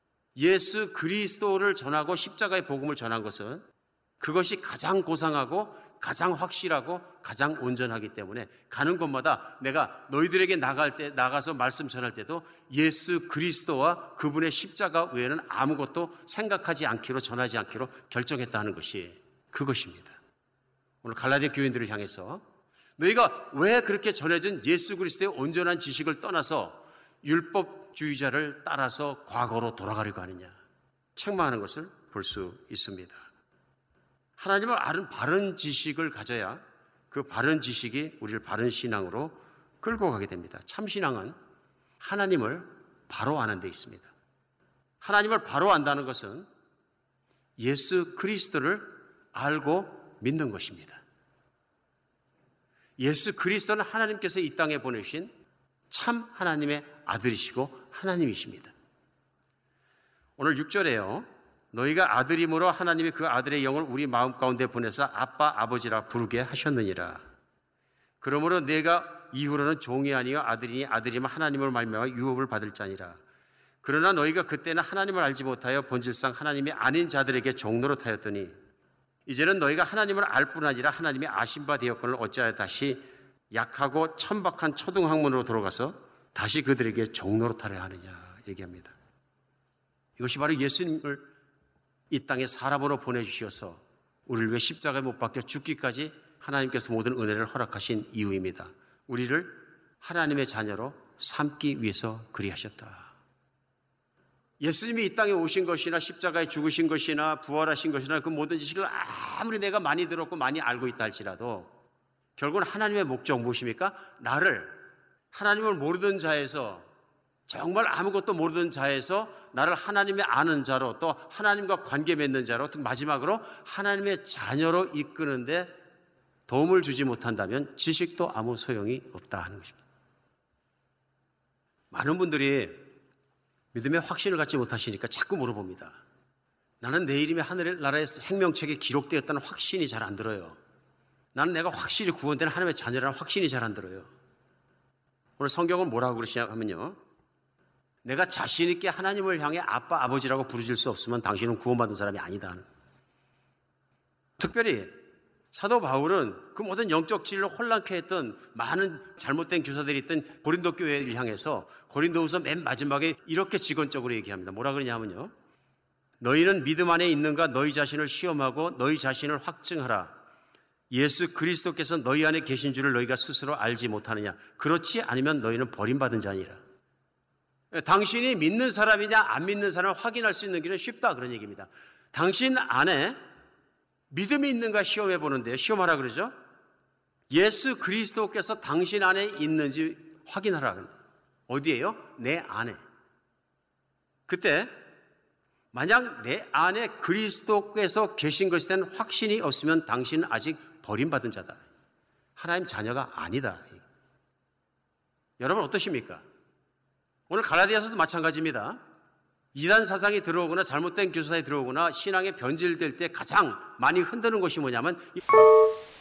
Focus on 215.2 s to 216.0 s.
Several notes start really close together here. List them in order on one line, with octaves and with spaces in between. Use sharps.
C#6 A4 D#5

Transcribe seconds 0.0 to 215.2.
예수 그리스도를 전하고 십자가의 복음을 전한 것은 그것이 가장 고상하고 가장 확실하고 가장 온전하기 때문에 가는 곳마다 내가 너희들에게 나갈 때 나가서 말씀 전할 때도 예수 그리스도와 그분의 십자가 외에는 아무것도 생각하지 않기로 전하지 않기로 결정했다는 것이 그것입니다. 오늘 갈라디아 교인들을 향해서 너희가 왜 그렇게 전해진 예수 그리스도의 온전한 지식을 떠나서 율법주의자를 따라서 과거로 돌아가려고 하느냐? 책망하는 것을 볼 수 있습니다. 하나님을 아는 바른 지식을 가져야 그 바른 지식이 우리를 바른 신앙으로 끌고 가게 됩니다. 참 신앙은 하나님을 바로 아는 데 있습니다. 하나님을 바로 안다는 것은 예수 그리스도를 알고 믿는 것입니다. 예수 그리스도는 하나님께서 이 땅에 보내신 참 하나님의 아들이시고 하나님이십니다. 오늘 6절에요. 너희가 아들이므로 하나님이 그 아들의 영을 우리 마음 가운데 보내서 아빠 아버지라 부르게 하셨느니라. 그러므로 내가 이후로는 종이 아니요 아들이니 아들이면 하나님을 말미암아 유업을 받을 자니라. 그러나 너희가 그때는 하나님을 알지 못하여 본질상 하나님이 아닌 자들에게 종로로 타였더니 이제는 너희가 하나님을 알 뿐 아니라 하나님의 아신 바 되었건을 어찌하여 다시 약하고 천박한 초등학문으로 들어가서 다시 그들에게 종로로 타려 하느냐 얘기합니다. 이것이 바로 예수님을 이 땅에 사람으로 보내주셔서 우리를 왜 십자가에 못 박혀 죽기까지 하나님께서 모든 은혜를 허락하신 이유입니다. 우리를 하나님의 자녀로 삼기 위해서 그리하셨다. 예수님이 이 땅에 오신 것이나 십자가에 죽으신 것이나 부활하신 것이나 그 모든 지식을 아무리 내가 많이 들었고 많이 알고 있다 할지라도 결국은 하나님의 목적 무엇입니까? 나를 하나님을 모르던 자에서 정말 아무것도 모르던 자에서 나를 하나님의 아는 자로 또 하나님과 관계 맺는 자로 또 마지막으로 하나님의 자녀로 이끄는데 도움을 주지 못한다면 지식도 아무 소용이 없다 하는 것입니다. 많은 분들이 믿음의 확신을 갖지 못하시니까 자꾸 물어봅니다. 나는 내일이면 하늘 나라의 생명책에 기록되었다는 확신이 잘 안 들어요. 나는 내가 확실히 구원된 하나님의 자녀라는 확신이 잘 안 들어요. 오늘 성경은 뭐라고 그러시냐면요. 내가 자신 있게 하나님을 향해 아빠, 아버지라고 부르질 수 없으면 당신은 구원받은 사람이 아니다. 특별히 사도 바울은 그 모든 영적 진리를 혼란케 했던 많은 잘못된 교사들이 있던 고린도 교회를 향해서 고린도후서 맨 마지막에 이렇게 직원적으로 얘기합니다. 뭐라 그러냐면요. 너희는 믿음 안에 있는가 너희 자신을 시험하고 너희 자신을 확증하라. 예수 그리스도께서 너희 안에 계신 줄을 너희가 스스로 알지 못하느냐. 그렇지 않으면 너희는 버림받은 자니라. 당신이 믿는 사람이냐 안 믿는 사람을 확인할 수 있는 길은 쉽다 그런 얘기입니다. 당신 안에 믿음이 있는가 시험해 보는데 시험하라 그러죠. 예수 그리스도께서 당신 안에 있는지 확인하라 그런다. 어디에요? 내 안에. 그때 만약 내 안에 그리스도께서 계신 것에 대한 확신이 없으면 당신은 아직 버림받은 자다. 하나님 자녀가 아니다. 여러분 어떠십니까? 오늘 갈라디아서도 마찬가지입니다. 이단 사상이 들어오거나 잘못된 교사에 들어오거나 신앙에 변질될 때 가장 많이 흔드는 것이 뭐냐면 이